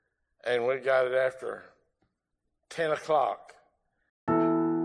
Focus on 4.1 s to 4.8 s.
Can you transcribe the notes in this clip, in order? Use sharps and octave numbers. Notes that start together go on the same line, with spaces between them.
E3 B3 E4 F#4 A4